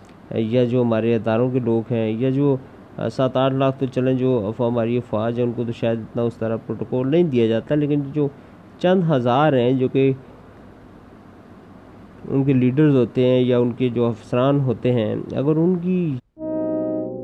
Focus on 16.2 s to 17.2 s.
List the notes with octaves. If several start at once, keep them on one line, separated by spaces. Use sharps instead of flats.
B1 B2 G3 C4 D#4